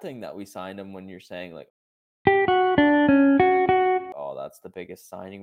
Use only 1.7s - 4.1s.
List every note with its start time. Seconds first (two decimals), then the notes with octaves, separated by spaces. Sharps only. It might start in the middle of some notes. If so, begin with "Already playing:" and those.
2.27 G4
2.48 F#4
2.78 D4
3.09 C#4
3.40 F#4
3.69 F#4